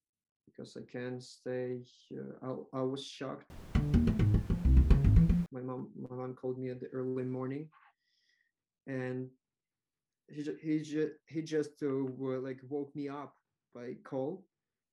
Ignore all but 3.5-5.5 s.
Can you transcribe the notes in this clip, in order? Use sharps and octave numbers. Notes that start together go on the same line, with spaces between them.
D3
D#2
A3
G#2
F4
F3
C2
D#2
C#3
G#1
E3
F3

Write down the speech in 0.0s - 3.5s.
because I can't stay. I, I was shocked.